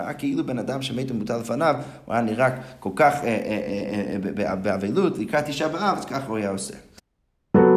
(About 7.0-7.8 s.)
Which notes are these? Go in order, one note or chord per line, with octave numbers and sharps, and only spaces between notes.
F#3 B3 F#4 A4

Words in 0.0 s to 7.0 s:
היה כאילו בן אדם שמת ומוטל לפניו, הוא היה נראה כל כך אה, אה, באבלות, לקראת תשעה באב, אז ככה הוא היה עושה.